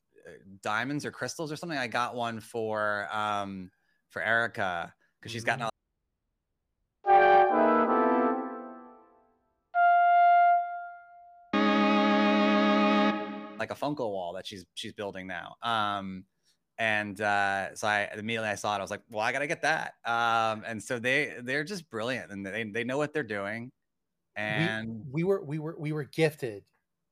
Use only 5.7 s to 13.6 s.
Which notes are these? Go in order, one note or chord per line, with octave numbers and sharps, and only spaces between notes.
F#4 G#4 D5 F5 G5
A#3 D#4 G#4 A4 B4 E5
B3 C4 E4 F4 G4 A4
F5
G#3 C#4 D#4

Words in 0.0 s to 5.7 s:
uh, diamonds or crystals or something. I got one for um for Erica because she's got now Mm.